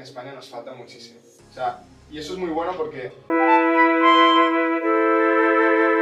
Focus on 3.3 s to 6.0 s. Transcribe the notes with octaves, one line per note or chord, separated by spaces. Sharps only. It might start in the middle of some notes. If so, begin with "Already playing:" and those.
Already playing: E4 B4
G5
A5
B5
C6
E4 A4 C5